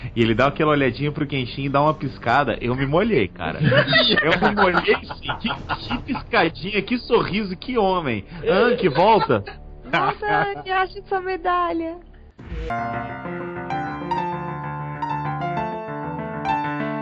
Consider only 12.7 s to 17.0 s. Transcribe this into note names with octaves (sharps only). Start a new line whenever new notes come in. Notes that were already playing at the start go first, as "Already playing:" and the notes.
Already playing: A#2 F5
C2
C2
C2
F3
F3
C2
D3 G5
D2
F3
A#5
F3 A5
D2
D2
D2
D3
D3
A#5
D2 A5
D2 G5
F3 F5
A3 A5
A3
D3
E2
A3
D3
G5
D3 A5
D3
A3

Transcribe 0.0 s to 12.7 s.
E ele dá aquela olhadinha pro Kenshin e dá uma piscada, eu me molhei, cara. Eu me molhei sim. Que, que piscadinha, que sorriso, que homem. Ah, que volta. Nossa, que acha sua medalha.